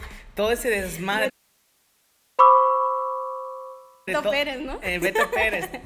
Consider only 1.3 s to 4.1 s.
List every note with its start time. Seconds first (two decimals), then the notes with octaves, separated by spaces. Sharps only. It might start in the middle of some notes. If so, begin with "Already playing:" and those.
2.39 C5 B5 C#6 D6 E6